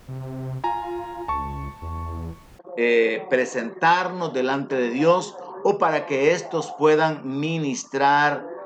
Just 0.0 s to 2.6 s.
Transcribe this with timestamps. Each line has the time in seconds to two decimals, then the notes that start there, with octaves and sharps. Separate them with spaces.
0.08 C3
0.64 F4 G#5 A#5
1.28 C#2 A5 C#6
1.82 E2